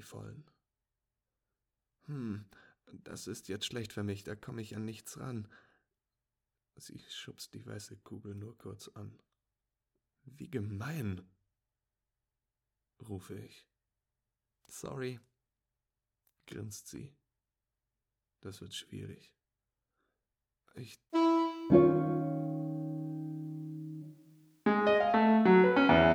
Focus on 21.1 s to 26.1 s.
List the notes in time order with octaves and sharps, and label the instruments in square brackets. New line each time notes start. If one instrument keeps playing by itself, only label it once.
[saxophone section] E4
[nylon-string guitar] D#3 C#4 F4 C#5
[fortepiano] G#3
D#5
F5
A3
F#3
B4
C#4
E2